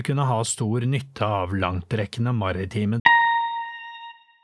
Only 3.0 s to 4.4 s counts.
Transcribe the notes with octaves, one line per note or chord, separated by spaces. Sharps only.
A#5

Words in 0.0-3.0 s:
kunne ha stor nytte av langtrekkende maritime